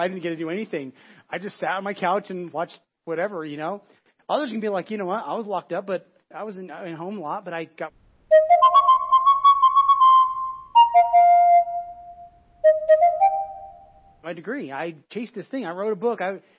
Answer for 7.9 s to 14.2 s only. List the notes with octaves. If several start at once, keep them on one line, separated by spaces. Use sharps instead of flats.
D#5
F5
C6
C#6
C6
C6
C#6
C#6
C6
C#6
C#6
C6
A#5
F5
F5
D#5
D#5
F5
G5